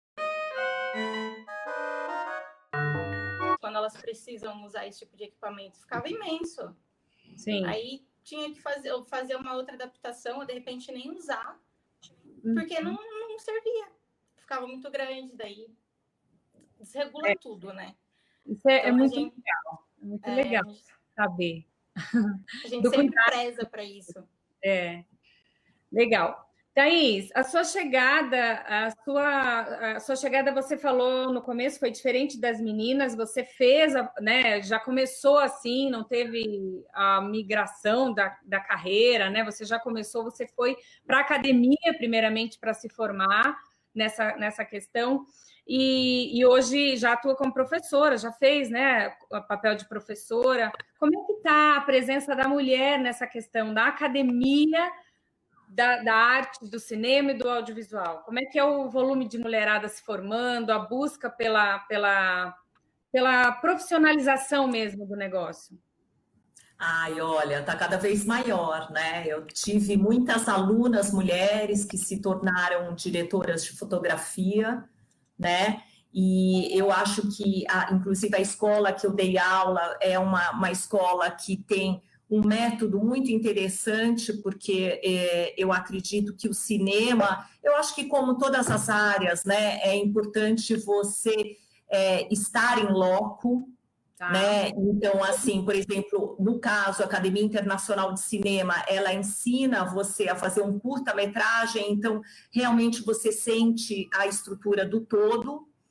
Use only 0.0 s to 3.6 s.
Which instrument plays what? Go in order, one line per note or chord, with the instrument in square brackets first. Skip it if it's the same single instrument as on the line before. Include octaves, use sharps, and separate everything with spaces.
[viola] D#5
C5 F#5
A3 B5
[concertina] D#5 G#5
D4 B4 C5 D#5
D#4 F4 F5 A#5 C6
C#5 D#5 F#5
[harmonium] G#2 [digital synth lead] D3 [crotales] D6 F#6 A#6
[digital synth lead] G2
[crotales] A#6
[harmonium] D4 E4 F#4 [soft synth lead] C#6